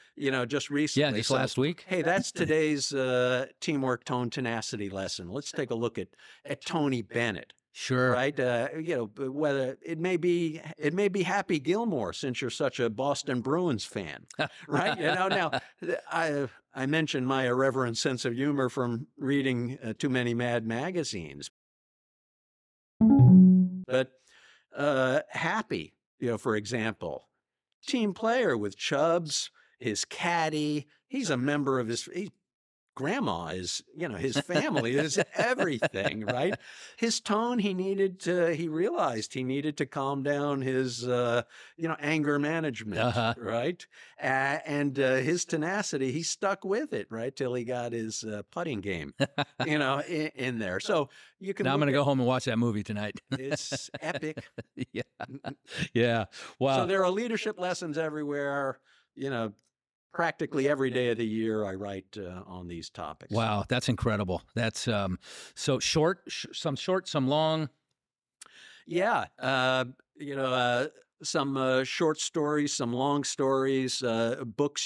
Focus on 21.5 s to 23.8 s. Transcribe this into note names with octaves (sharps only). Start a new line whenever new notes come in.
A3
C#4
B2
F#3